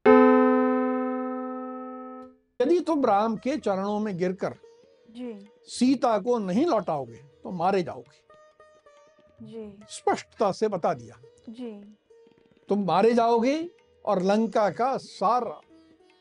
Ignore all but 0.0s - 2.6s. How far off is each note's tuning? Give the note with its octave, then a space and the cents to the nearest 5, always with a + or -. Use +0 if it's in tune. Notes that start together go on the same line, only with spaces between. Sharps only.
C4 -45 A4 -40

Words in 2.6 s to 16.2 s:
यदि तुम राम के चरणों में गिरकर जी। सीता को नहीं लौटाओगे तो मारे जाओगे। जी। स्पष्टता से बता दिया। जी। तुम मारे जाओगे और लंका का सारा